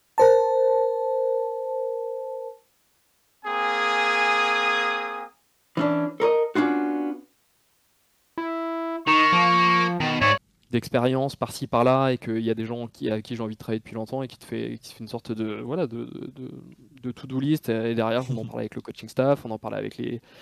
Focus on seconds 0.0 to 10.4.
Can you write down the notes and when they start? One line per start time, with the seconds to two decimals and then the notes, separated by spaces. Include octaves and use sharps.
0.18 A#4 C5 A5
3.45 A#3 C4 G#4 G#5 D#6
5.77 E3 C#4 D4
6.20 A4 A#4 C#5 D#5
6.55 B3 C#4 D4 F4 F#4
8.38 E4
9.07 D#3 D#4 C#6
9.32 F3 A#3
10.00 B2 D#3
10.21 G#2 C#5 D5 E5